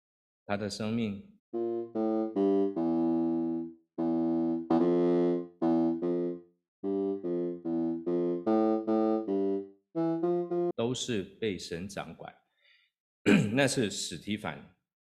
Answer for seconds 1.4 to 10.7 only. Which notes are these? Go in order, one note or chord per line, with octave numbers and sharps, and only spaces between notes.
A#2
A2
G2
E2
E2
E2
F2
E2
F2
G2
F2
E2
F2
A2
A2
G2
E3
F3
F3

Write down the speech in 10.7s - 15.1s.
都是被神掌管，那是史提反